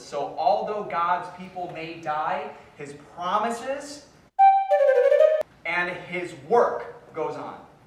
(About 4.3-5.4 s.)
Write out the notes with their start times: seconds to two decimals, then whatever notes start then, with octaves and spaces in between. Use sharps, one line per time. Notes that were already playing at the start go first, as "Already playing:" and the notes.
4.39 G5
4.71 D5
4.79 C#5
4.87 C5
4.95 B4
5.03 C#5
5.11 D5
5.19 D#5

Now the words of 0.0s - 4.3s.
So, although God's people may die, his promises